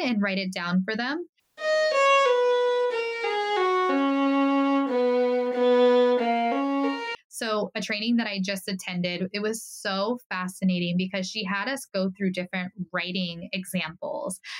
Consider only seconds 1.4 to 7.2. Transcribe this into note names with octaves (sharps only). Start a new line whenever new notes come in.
D#5
C#5
B4
A#4
G#4
F#4
C#4
B3
B3
A#3
C#4
A#4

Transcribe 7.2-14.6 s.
So, a training that I just attended, it was so fascinating because she had us go through different writing examples.